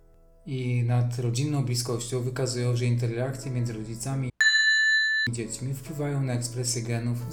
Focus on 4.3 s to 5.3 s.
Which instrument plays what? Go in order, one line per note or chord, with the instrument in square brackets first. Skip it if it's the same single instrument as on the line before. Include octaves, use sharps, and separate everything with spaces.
[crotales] A6